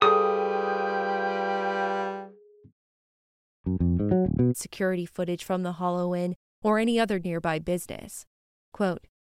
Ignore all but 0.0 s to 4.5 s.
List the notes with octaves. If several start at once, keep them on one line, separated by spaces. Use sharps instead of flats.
G3 F4 G#4 A4 B4 G5 D#6
F#2
F2
G#2
F#3
D1
B2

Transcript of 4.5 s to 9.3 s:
security footage from the Hollow Inn or any other nearby business. Quote,